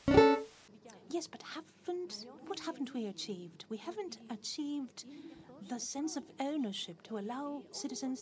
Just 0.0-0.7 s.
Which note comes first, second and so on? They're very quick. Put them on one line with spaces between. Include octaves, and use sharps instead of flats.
C#4 D4 G4 A4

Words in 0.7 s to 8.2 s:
Yes, but haven't what haven't we achieved? We haven't achieved the sense of ownership to allow citizens